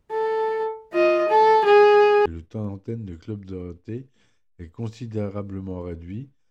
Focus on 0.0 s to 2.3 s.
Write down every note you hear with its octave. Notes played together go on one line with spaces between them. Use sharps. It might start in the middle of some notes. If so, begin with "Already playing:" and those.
A4
F4 D#5
A4
G#4